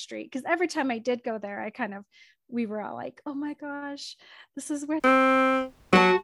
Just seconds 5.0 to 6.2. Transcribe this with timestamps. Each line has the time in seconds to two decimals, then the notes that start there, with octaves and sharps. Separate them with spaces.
5.04 C4
5.93 F#3 F#4 A5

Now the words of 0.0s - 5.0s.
street. Because every time I did go there, I kind of we were all like, "Oh my gosh, this is where